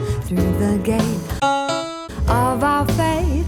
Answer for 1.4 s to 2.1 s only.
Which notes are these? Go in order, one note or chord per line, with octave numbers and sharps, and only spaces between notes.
C#4
E4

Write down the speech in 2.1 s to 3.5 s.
of our fate.